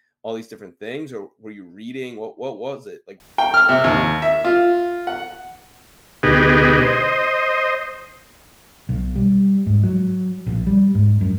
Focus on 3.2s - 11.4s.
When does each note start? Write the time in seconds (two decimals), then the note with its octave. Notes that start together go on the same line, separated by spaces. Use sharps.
3.38 G5
3.54 F6
3.69 C3
3.84 D#2
4.22 E5
4.45 F4
5.07 F#5
6.23 D2 B2 D#4 G4 G#4 B4
6.82 C5 D#5
8.89 B1
9.16 G3
9.66 G#2
9.83 F#3
10.46 A#1
10.67 G3
10.95 G#2
11.21 F#2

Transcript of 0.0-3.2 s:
all these different things, or were you reading? What what was it like?